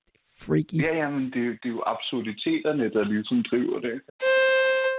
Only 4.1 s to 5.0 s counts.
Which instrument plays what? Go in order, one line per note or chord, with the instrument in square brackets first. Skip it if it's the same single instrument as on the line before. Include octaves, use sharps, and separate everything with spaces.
[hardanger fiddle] C5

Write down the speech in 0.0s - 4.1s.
Freaky. Ja, ja, men det, er det er jo absurditeterne, der ligesom driver det.